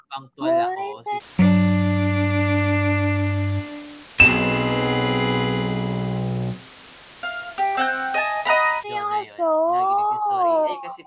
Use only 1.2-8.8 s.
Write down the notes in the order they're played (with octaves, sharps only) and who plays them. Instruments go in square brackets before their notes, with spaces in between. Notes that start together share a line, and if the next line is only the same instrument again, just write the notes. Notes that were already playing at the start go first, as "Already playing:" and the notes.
[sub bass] G2 [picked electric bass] F#3 [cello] D4
[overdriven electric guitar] B1 B2 [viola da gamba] C4 G#4 B4 [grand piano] E7
[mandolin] F5
G4
C4 F#5 G6
D#5 G#5 A5
D#5 F#5 A#5 B5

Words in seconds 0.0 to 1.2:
punctual Ay, ako. Si